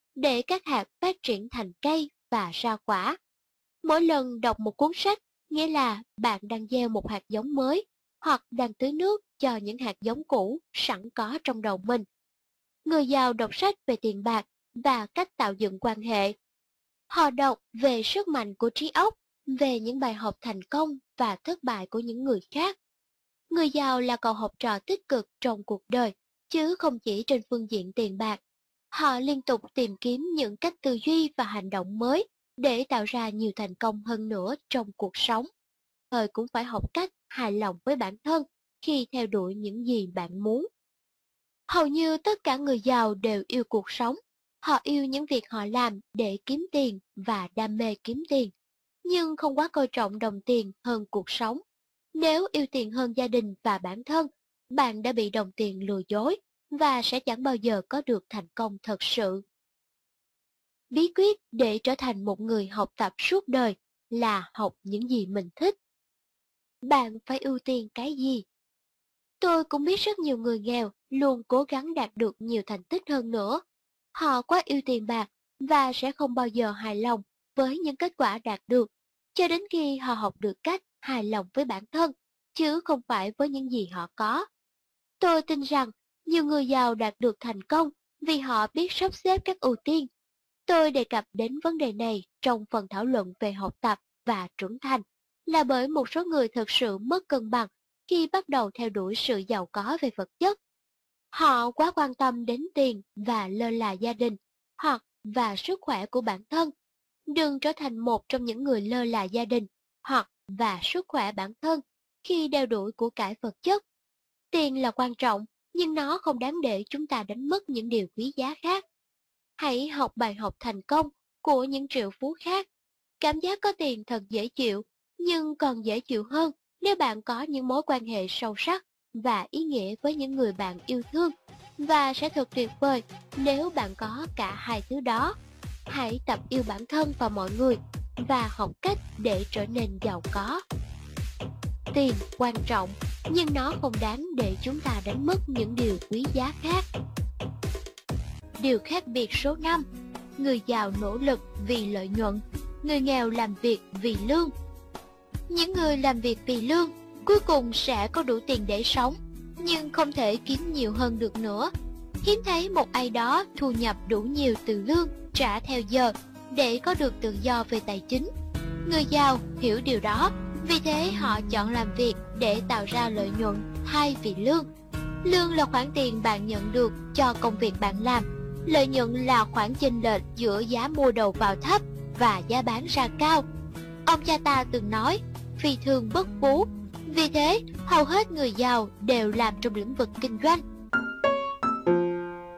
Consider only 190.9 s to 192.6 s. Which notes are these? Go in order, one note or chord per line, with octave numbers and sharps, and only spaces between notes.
F6
C#5
E6
F3